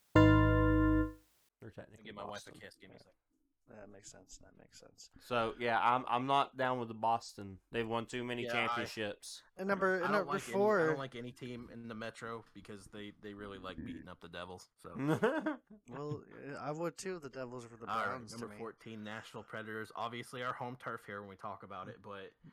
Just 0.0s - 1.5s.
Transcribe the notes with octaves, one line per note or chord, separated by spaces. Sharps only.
G#1 D#4 B4 C6 F6 A6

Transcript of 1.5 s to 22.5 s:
They're technically Give my Boston. wife a kiss. Give me a second. That makes sense. That makes sense. So yeah, I'm I'm not down with the Boston. They've won too many Yeah, I- championships. And number I and don't number like Any, I four. don't like any team in the Metro because they they really like beating up the Devils. So. well, I would too. The Devils are for the All right, Browns. to number me. 14, Nashville Predators. Obviously, our home turf here when we talk about it, but